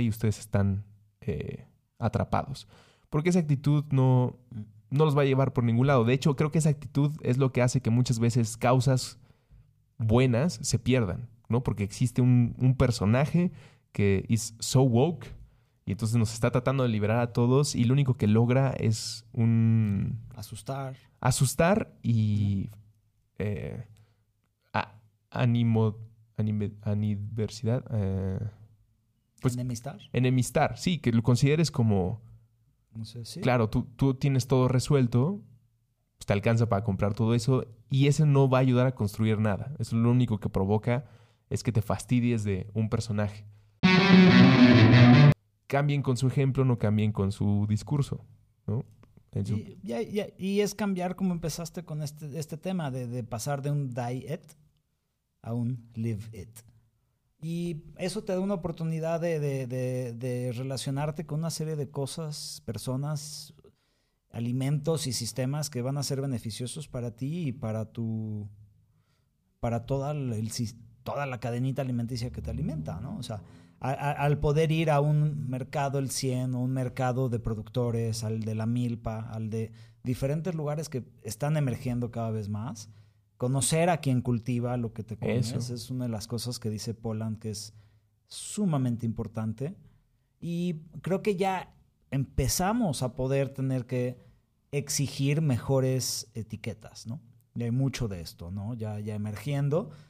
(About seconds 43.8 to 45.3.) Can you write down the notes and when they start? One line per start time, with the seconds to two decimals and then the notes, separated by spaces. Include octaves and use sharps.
43.84 F#3
43.99 G3
44.13 F#3
44.29 B2
44.44 C3
44.58 B2
44.74 A2
44.92 B2
45.13 D3